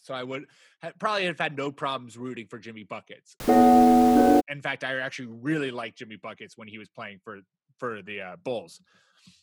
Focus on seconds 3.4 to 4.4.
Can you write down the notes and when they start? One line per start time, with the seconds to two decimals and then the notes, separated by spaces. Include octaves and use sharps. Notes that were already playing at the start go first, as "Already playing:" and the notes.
3.48 B3 E4 A4 C#5 F#5
4.16 D4 F4 A#4 C#5 F#5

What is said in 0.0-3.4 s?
So I would probably have had no problems rooting for Jimmy Buckets.